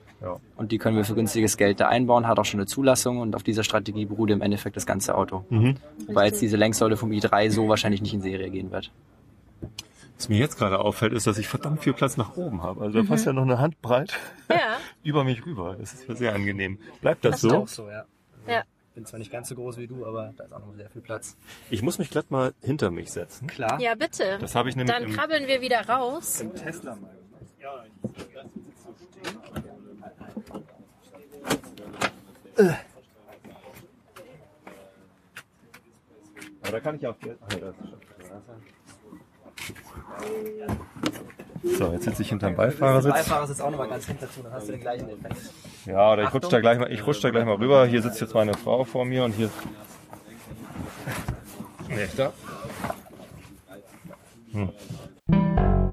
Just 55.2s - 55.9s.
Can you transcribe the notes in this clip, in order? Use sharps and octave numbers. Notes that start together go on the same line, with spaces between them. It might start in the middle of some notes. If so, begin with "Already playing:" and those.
E3 G3
F#1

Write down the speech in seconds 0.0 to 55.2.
Ja. Und die können wir für günstiges Geld da einbauen, hat auch schon eine Zulassung und auf dieser Strategie beruht im Endeffekt das ganze Auto. Mhm. Wobei jetzt diese Lenksäule vom i3 so wahrscheinlich nicht in Serie gehen wird. Was mir jetzt gerade auffällt, ist, dass ich verdammt viel Platz nach oben habe. Also da mhm. passt ja noch eine Handbreit ja. über mich rüber. Das ist sehr angenehm. Bleibt das, das so? Auch so, ja. ja. Bin zwar nicht ganz so groß wie du, aber da ist auch noch sehr viel Platz. Ich muss mich glatt mal hinter mich setzen. Klar. Ja, bitte. Das habe ich nämlich. Dann krabbeln wir wieder raus. Im Tesla mal. Ja, ich so Aber da kann ich auch. Ach, nee, das ist schon. So, jetzt sitze ich hinterm Beifahrersitz. Beifahrersitz auch nochmal ganz hinter zu, dann hast du den gleichen Effekt. Ja, oder ich rutsche da gleich mal, ich rutsche da gleich mal rüber. Hier sitzt jetzt meine Frau vor mir und hier. Nee, da. Hm.